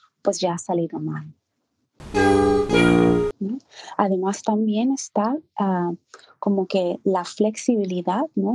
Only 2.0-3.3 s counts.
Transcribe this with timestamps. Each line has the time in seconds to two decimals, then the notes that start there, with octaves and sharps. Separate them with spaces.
2.14 G2 G4 G#4
2.69 A#1 G#4 A#4